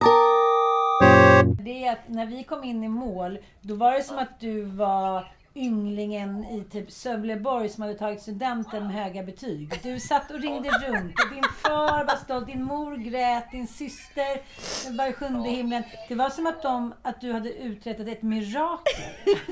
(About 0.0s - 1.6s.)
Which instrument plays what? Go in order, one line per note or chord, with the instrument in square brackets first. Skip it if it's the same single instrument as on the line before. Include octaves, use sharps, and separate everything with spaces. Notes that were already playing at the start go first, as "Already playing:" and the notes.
[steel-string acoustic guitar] A#4 A5 A#5 [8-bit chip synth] G5 D6 D#6
[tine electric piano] F#2 A#2 [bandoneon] G4 C5 C#5